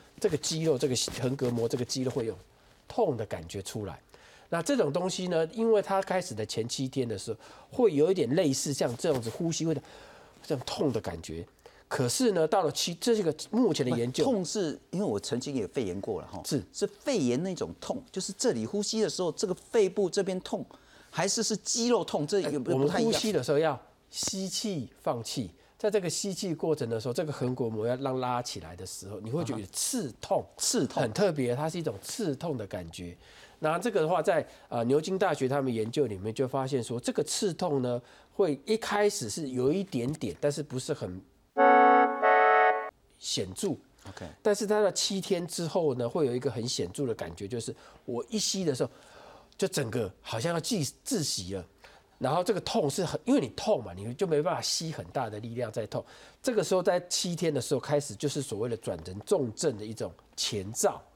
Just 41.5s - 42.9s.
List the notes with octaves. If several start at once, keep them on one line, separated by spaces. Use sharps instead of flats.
B3 C#4 A4 C#5 F#5
A4 C#5 D#5 E5 F#5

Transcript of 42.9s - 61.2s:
显著。OK，但是它的七天之后呢，会有一个很显著的感觉，就是 我一吸的时候，就整个好像要窒窒息了。然后这个痛是很，因为你痛嘛，你就没办法吸很大的力量在痛。这个时候在七天的时候开始，就是所谓的转成重症的一种前兆。